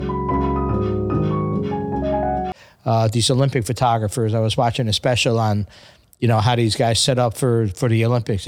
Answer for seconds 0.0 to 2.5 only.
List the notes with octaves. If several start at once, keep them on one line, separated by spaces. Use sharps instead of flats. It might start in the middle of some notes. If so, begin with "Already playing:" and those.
Already playing: C#2 C#3 F#3
B5
C#2 C#3 F#3 B5
B5
D#6
G#2 F#3 D#6
G#2 D#3 F#3 D#6
C#6
F#2 C#3 G#3
G#5
C#2 C#3 F#3 G#5
D#5
G#5
F#5
F#3